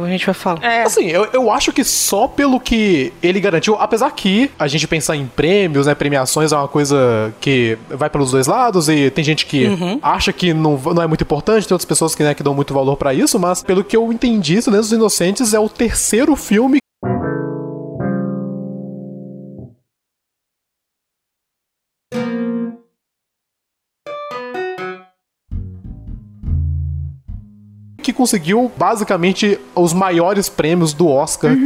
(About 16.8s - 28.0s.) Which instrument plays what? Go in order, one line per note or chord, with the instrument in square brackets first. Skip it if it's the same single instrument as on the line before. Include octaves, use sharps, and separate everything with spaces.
[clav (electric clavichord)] G2 B2 C4 F5
C#3 E3 G#3 A3
C#3 F3 G3
[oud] F3 A#3 B3
[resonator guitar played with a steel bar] D5
B3
F#4
F#3
[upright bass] F#2
A1
G#2
E2 C#3
G#2